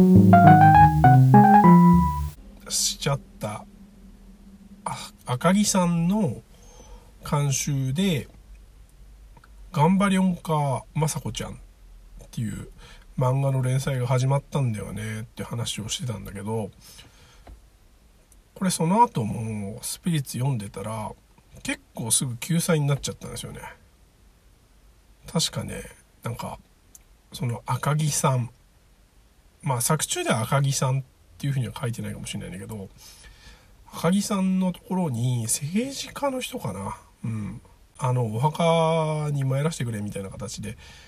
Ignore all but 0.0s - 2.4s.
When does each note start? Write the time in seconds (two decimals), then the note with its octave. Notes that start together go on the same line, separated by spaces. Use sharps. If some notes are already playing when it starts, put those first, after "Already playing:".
Already playing: F#3
0.15 G#2
0.33 F5
0.44 D#3 F#5
0.61 G5
0.75 D2 G#5
1.04 C3 F#5
1.34 G#3 G#5
1.44 G5
1.54 G#5
1.64 F3 B5
1.94 D2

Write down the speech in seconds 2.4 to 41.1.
しちゃった赤木さんの監修で「頑張りょんかまさこちゃん」っていう漫画の連載が始まったんだよねって話をしてたんだけどこれその後もスピリッツ読んでたら結構すぐ救済になっちゃったんですよね。確かねなんかその赤木さん。まあ作中では赤木さんっていうふうには書いてないかもしれないんだけど赤木さんのところに政治家の人かな？うん。あのお墓に参らせてくれみたいな形で